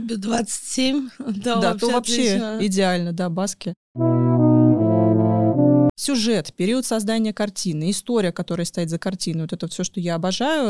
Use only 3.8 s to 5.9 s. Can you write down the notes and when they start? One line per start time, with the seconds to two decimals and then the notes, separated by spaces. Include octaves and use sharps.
3.98 B2 E4
4.38 D#4
4.76 A2 F3 E4
5.14 E4
5.54 C3 F3 D4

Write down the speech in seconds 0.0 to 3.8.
клубе 27, да, да то вообще отлично. идеально, да, баски.